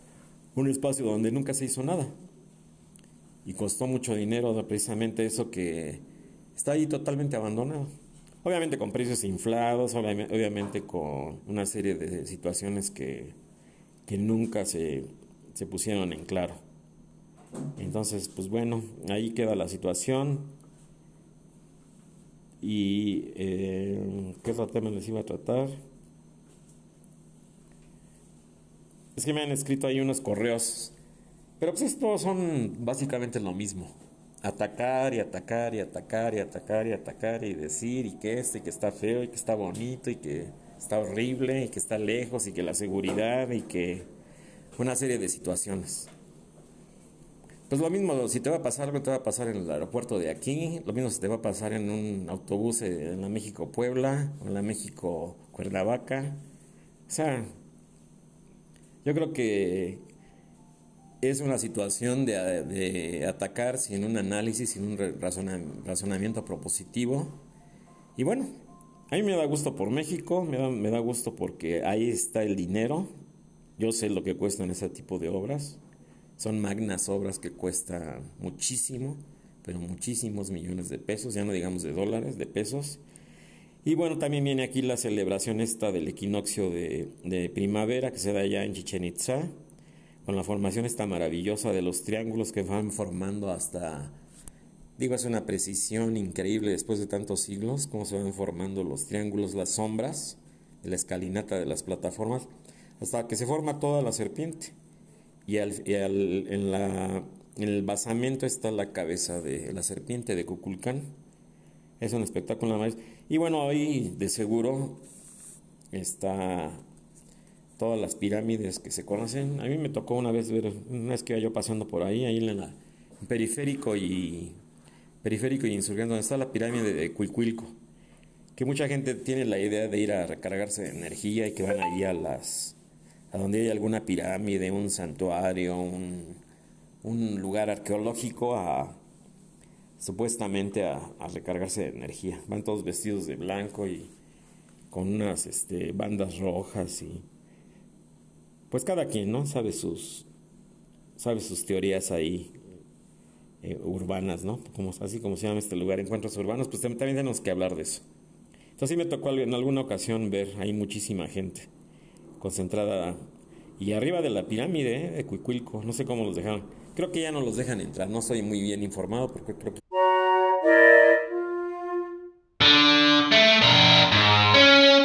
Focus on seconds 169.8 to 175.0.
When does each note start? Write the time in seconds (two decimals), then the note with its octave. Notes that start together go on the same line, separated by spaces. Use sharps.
169.93 F#4 C#5 A#5
170.63 E4 A#4 D5 D#5
171.28 F4
172.61 D3
173.32 A3
173.62 D4 A#4
174.12 G#2
174.54 C#4